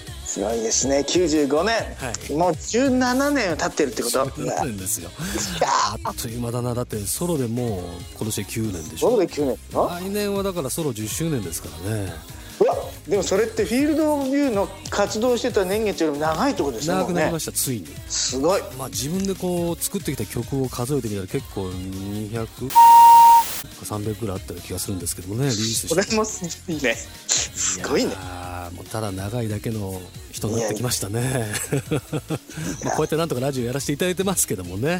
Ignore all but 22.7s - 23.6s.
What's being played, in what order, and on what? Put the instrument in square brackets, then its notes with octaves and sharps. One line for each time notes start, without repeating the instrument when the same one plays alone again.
[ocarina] A#5